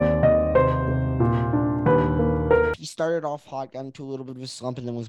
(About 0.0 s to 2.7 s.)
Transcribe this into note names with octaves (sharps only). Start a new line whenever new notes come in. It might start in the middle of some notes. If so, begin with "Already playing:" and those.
Already playing: D#2 C4 D5
D#2 D#5
C3 C5
C3
A#2
D4
D#2 B4
A#3
A#4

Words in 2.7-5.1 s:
He started off hot, got into a little bit of a slump, and then was